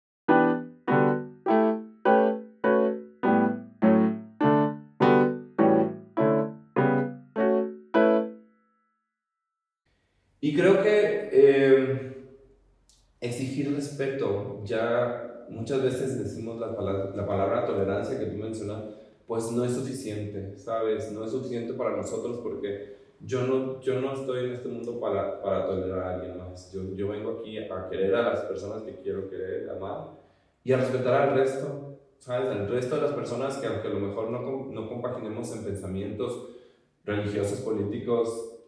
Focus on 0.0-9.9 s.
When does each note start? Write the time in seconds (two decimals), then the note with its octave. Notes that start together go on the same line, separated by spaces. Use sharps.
0.28 E3 B3 D4 G4 B4
0.87 D3 G3 B3 F#4
1.46 A3 E4 G4
2.05 A3 C#4 G4 B4
2.64 A3 C#4 F#4 B4
3.23 A2 G3 B3
3.82 A2 F#3 A3 C#4
4.41 D3 A3 D4
5.00 D3 G3 B3 F#4 A4
5.58 A2 E3 G3 C#4 F#4
6.17 D3 A3 C#4 E4
6.76 C#3 G3 B3
7.36 A3 C#4 F#4
7.94 A3 C#4 E4 B4